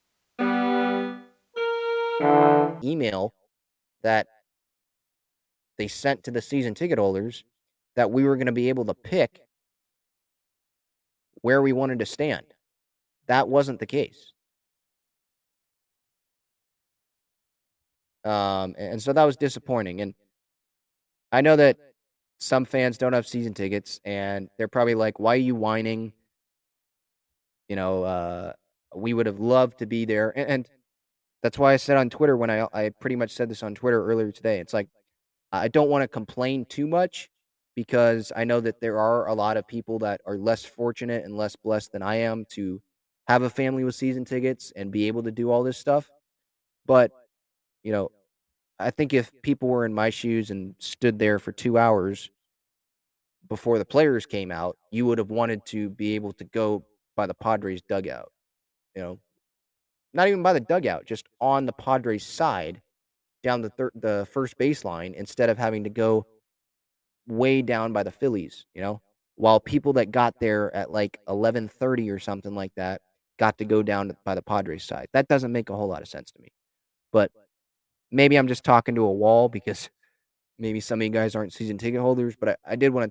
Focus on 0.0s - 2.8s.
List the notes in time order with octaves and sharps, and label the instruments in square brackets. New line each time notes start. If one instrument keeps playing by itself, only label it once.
[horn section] G3 B3
A#4
[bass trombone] D3 [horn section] E3